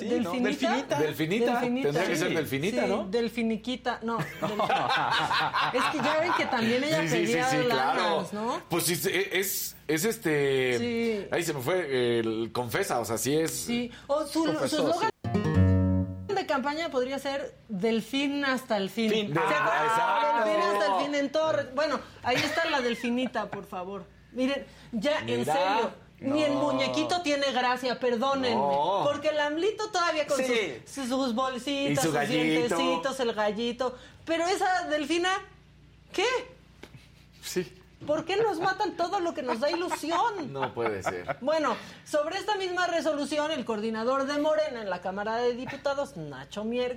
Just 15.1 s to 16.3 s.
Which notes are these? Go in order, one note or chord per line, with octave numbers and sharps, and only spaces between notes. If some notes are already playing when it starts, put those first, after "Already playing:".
A#2
G#3
D#3
F#2